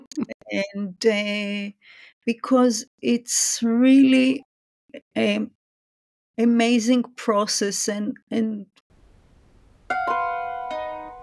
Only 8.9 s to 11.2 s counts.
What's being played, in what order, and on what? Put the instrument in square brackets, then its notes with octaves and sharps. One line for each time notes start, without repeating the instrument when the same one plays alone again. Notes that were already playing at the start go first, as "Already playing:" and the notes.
[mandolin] F5 [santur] F#5
[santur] B4 C6
[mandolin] D#4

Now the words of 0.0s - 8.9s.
and uh, because it's really an amazing process and and